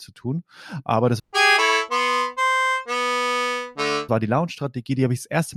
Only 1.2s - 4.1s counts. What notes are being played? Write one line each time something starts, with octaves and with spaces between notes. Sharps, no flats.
G4 G#4 G#5
E4 A4 C#5
B3 C6
C5
B3
D3 A3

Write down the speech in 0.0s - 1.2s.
zu tun, aber das